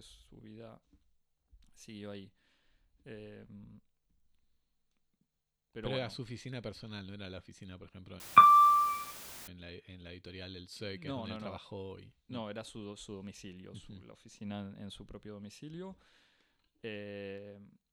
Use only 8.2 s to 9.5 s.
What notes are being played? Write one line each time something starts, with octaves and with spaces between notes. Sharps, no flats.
D6